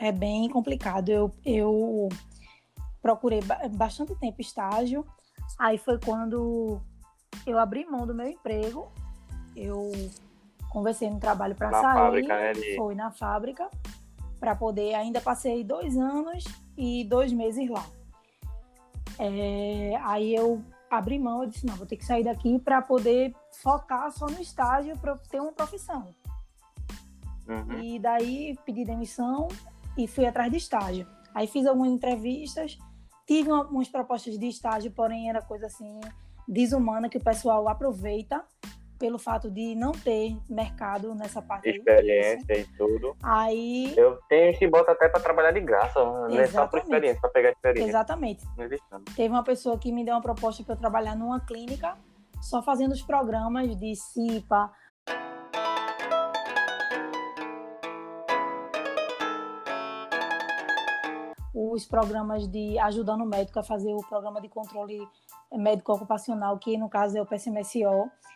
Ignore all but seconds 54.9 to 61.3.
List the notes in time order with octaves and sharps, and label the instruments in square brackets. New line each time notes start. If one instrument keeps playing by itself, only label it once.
[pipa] C#3 E3 B3 F#5
E3 A3 A5
B5
A5
A5
C#3 G#3 B3
E5
A5
B2 G#3 B3
G#5
F#5
G#5
D#3 F#3 B3
B5
D#3 A3
E3 A3
C#3 E3 G#3 B3 B5
D#3 A3 D#5
C#5
D#5
B4
D#3 G#3 B3 A4
C#3 F#3 A3
E3 G#3 B3 G#5
A5
G#5
A5
G#5
D#3 F#3
G#5
A5
G#5
D#3 A3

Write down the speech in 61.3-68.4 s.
os programas de ajudando o médico a fazer o programa de controle médico ocupacional, que no caso é o PSMSO,